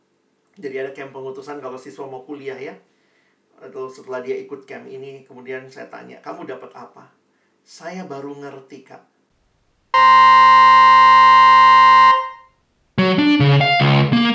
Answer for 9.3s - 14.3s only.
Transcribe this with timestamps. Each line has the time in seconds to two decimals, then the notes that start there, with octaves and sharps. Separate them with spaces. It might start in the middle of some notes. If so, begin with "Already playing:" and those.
9.94 C5 A#5 C6
12.98 F#3
13.18 D4
13.40 C#3
13.61 F5
13.80 C#2
14.13 A#3